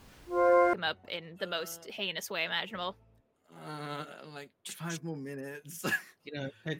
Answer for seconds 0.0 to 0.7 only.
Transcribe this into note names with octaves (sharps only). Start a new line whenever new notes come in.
F4 C5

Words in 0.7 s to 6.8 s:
him up in the most Uh, heinous way imaginable. Uh, like five more minutes. You know that,